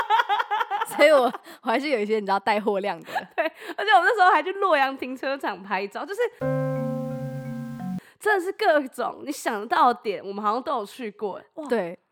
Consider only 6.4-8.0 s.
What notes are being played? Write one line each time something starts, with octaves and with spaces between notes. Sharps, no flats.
D3 C4
A#3
C#3
A#3
F#3